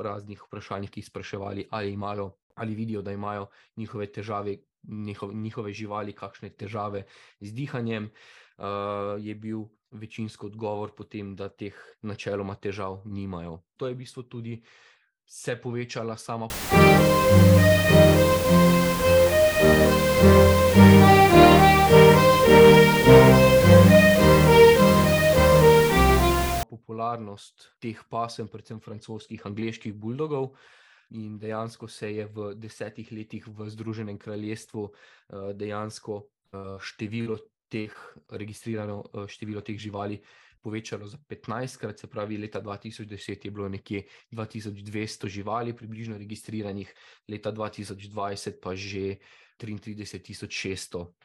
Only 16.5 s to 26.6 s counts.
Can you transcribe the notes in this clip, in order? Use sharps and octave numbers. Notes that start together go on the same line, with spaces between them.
F2 D#3 G3 G4
C5
G2 F3
D#5
F2 D#3 G3 D#5
C5
F2 C3 F3 C5
F2 F3 C5
D#5
D#2 D#3 G3
C5
F2 D#3 G3
G2 D#3 G3 A#4
G4
D#2 D#3 G3 F4
G4
G2 D#3 G3 A#4
C5
D#2 D#3 G3 A#4
C2 C3 D#3 G3 A#4
C5
G2 F3 C5
D#5
D#2 D#3 G3 C5
A#4
F2 D#3 G3 C5
D#5
D#2 D#3 G3 C5
A#4
C2 C3 F3 G4
F4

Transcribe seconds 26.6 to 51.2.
popularnost teh pasem, predvsem francoskih, angliških buldogov. In dejansko se je v desetih letih v Združenem kraljestvu uh, dejansko uh, število teh, registrirano uh, število teh živali povečalo za 15 krat, se pravi, leta 2010 je bilo nekje 2200 živali, približno registriranih, leta 2020 pa že 33600,